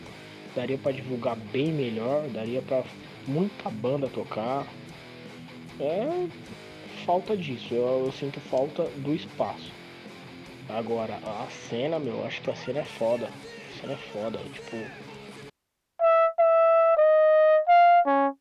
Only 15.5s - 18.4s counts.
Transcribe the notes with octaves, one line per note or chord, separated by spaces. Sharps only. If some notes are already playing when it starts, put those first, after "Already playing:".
E5
E5
D#5
F5
C#4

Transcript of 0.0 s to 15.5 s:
daria para divulgar bem melhor, daria para muita banda tocar. É falta disso, eu, eu, sinto falta do espaço. Agora, a cena, meu, acho que a cena é foda. A cena é foda, tipo.